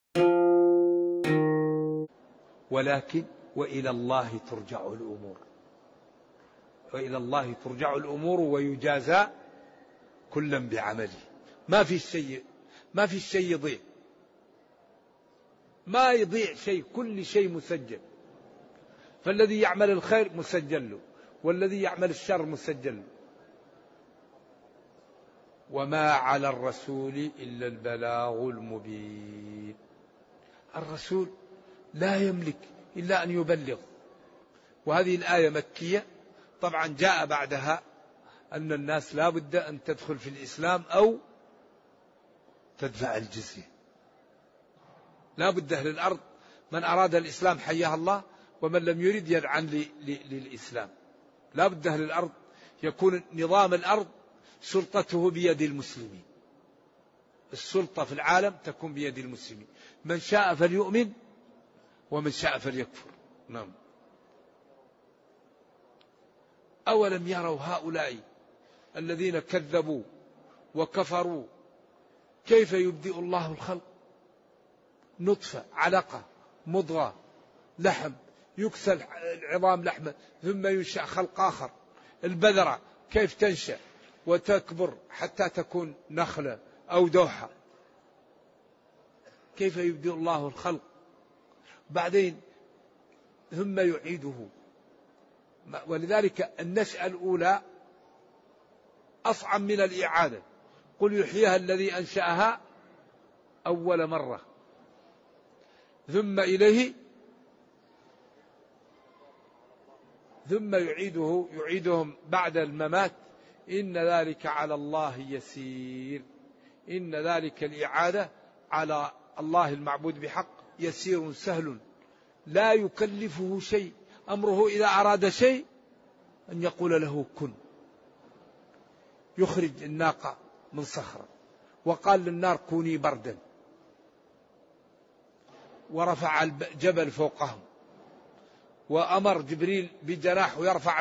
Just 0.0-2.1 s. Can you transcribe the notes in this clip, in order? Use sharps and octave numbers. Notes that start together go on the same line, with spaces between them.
F3
D#3